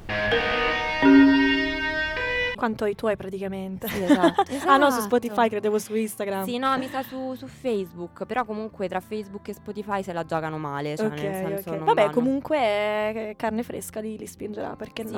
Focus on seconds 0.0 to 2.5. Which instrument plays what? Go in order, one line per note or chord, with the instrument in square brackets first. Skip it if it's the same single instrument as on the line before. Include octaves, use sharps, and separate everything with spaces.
[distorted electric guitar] G#2
[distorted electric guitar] B3 D#4 [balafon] A#4
[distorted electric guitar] D#4
[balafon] C#4 G4
[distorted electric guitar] B4